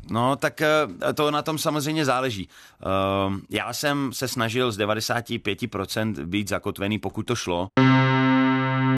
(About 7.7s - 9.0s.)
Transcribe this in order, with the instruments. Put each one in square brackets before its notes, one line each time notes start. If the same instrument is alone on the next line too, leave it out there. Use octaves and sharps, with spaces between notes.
[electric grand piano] C3